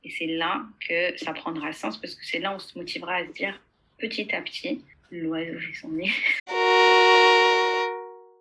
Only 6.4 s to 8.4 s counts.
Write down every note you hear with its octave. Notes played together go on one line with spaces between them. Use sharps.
F#4 A#4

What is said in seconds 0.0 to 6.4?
Et c'est là que ça prendra sens parce que c'est là où on se motivera à se dire petit à petit l'oiseau fait son nez.